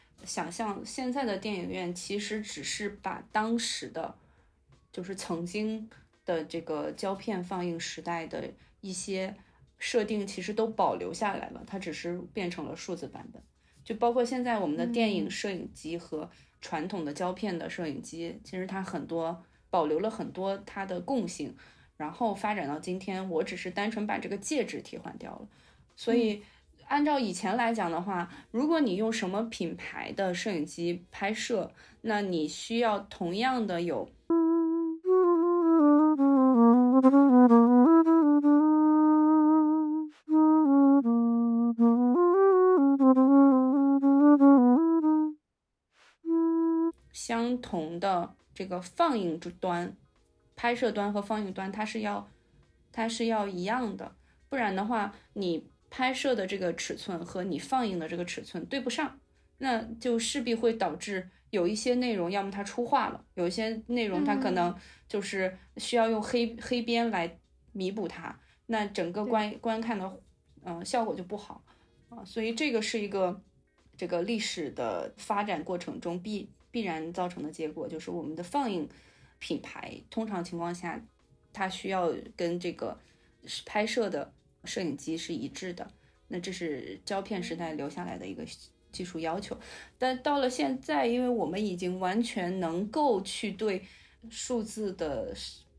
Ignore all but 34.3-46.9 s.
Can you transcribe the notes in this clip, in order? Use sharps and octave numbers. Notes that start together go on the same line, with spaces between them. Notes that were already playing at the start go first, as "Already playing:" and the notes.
Already playing: E4
F#4
F4
E4
F4
E4
D4
D#4
C#4
C4
A#3
B3
C4
C4
C#4
B3
A#3
B3
E4
E4
D4
D4
D#4
D#4
C#4
A#3
A#3
B3
F4
G4
F#4
C#4
C#4
C4
C4
C#4
C4
D4
C#4
C#4
D4
C#4
B3
E4
D#4
E4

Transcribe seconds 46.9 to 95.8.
相同的这个放映端、拍摄端和放映端，它是要它是要一样的，不然的话，你拍摄的这个尺寸和你放映的这个尺寸对不上，那就势必会导致有一些内容，要么它出画了，有一些内容它可能就是需要用黑、黑边来弥补它，那整个观观看的嗯、呃效果就不好。啊，所以这个是一个这个历史的发展过程中必必然造成的结果，就是我们的放映品牌通常情况下，它需要跟这个拍摄的摄影机是一致的。那这是胶片时代留下来的一个技术要求。但到了现在，因为我们已经完全能够去对数字的